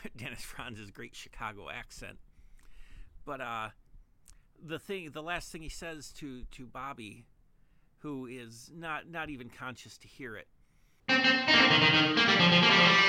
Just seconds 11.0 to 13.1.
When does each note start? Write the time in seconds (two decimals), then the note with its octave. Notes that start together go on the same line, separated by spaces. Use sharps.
11.09 C4
11.24 C4
11.48 D#4
11.54 A#3
11.58 C4
11.71 D#3
11.82 D#3
11.94 D#3
12.17 A#3
12.28 G3
12.40 F3
12.52 F3
12.63 A#3
12.70 G3
12.78 F3
12.85 G3